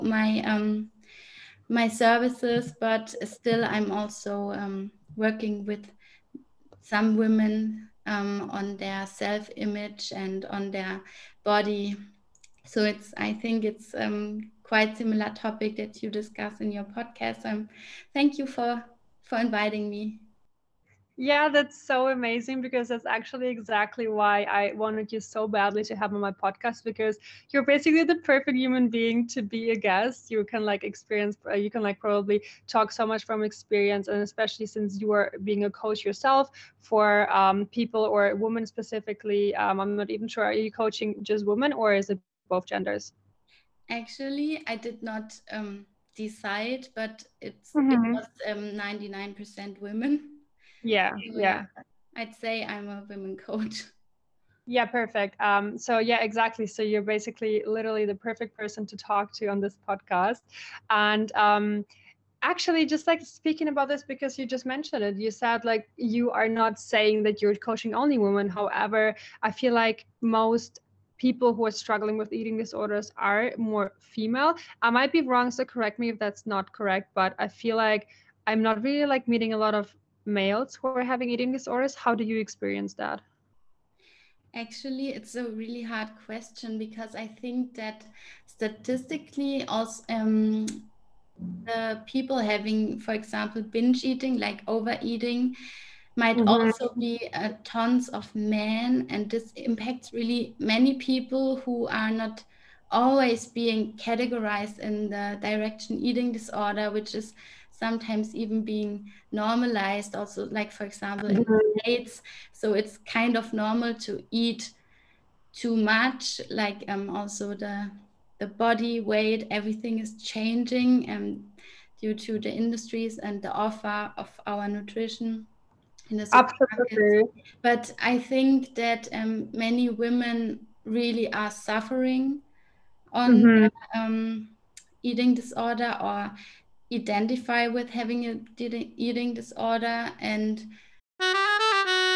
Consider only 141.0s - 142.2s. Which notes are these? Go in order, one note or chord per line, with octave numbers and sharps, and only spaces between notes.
F#4
G4
G#4
A4
G4
F#4